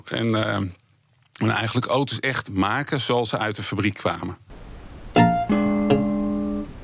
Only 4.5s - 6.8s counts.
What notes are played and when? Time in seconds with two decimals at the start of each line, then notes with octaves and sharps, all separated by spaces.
5.16 A#1 F5 A5 A#5
5.49 G#3 D4
5.90 C#3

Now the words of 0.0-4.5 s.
En, eh, en eigenlijk auto's echt maken zoals ze uit de fabriek kwamen.